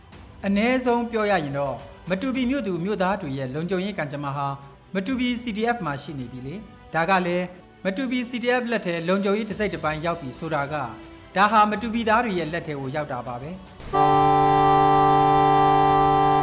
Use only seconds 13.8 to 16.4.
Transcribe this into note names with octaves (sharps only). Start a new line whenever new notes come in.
D3 G4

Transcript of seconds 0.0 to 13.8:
အ ਨੇ ဆုံးပြောရရင်တော့ မတူပီမြို့သူမြို့သားတွေရဲ့လုံခြုံရေးကံကြမ္မာဟာ မတူပီ CDF မှာရှိနေပြီလေ ဒါကလည်း မတူပီ CDF လက်ထဲလုံခြုံရေးတစ်စိတ်တစ်ပိုင်းရောက်ပြီဆိုတာက ဒါဟာမတူပီသားတွေရဲ့လက်ထဲကိုရောက်တာပါပဲ